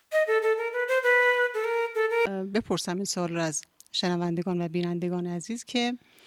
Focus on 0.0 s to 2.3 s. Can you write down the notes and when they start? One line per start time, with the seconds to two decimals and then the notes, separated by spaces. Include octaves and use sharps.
0.12 D#5
0.27 A4
0.42 A4
0.57 A#4
0.73 B4
0.88 C5
1.03 B4
1.54 A4
1.64 A#4
1.95 A4
2.10 A#4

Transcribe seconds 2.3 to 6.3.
بپرسم این سوال رو از شنوندگان و بینندگان عزیز که